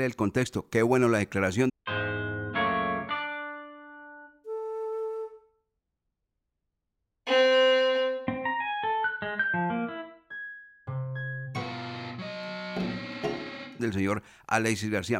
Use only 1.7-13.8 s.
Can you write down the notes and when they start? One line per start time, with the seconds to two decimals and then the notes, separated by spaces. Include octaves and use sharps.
1.87 E2 G#2 G#3 C5
2.54 C#2 F#2 A3 A#3 C#5
3.09 D4 D5
4.46 A4
7.27 C4
8.28 C4
8.45 A#5
8.60 G#5
8.83 A4
9.04 F#6
9.22 G#3
9.39 G6
9.54 F3
9.70 A#3
9.89 E4
10.30 G#6
10.87 C3
11.15 G#6
11.55 B2 F4 B4 F#5 C#6
12.19 F#3 D#5
12.77 B1 A#2 C4 C#4
13.24 C#2 F4 A#5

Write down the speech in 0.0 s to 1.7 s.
del contexto, qué bueno la declaración